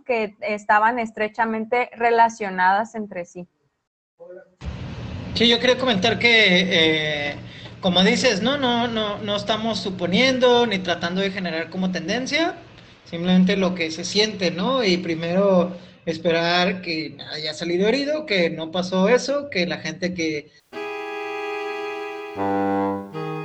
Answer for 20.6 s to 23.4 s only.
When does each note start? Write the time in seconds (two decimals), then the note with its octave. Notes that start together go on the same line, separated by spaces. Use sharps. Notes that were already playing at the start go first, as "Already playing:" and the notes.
20.73 E4 G4 G#4
22.37 G2
23.13 D#3 G#4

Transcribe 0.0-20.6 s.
Que estaban estrechamente relacionadas entre sí. Sí, yo quería comentar que, eh, como dices, no, no, no, no estamos suponiendo ni tratando de generar como tendencia, simplemente lo que se siente, ¿no? Y primero esperar que haya salido herido, que no pasó eso, que la gente que